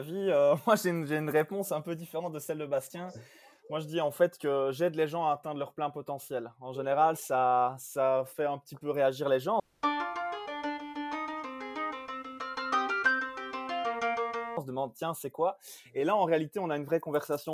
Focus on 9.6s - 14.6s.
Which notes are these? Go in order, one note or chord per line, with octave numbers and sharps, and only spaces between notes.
D4 D6
F4
F4
G#4
D4
D4
D4
D4
D#4 D#6
D#4
C4
G#4
D#4
C4
C4
C4
C4 F6
C4 F6
G4 D#6
G4 F6
C4 G6
C4
G4
C4
F4
A#3
A#3
A#3
A#3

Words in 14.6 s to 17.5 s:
On se demande, tiens, c'est quoi? Et là, en réalité, on a une vraie conversation.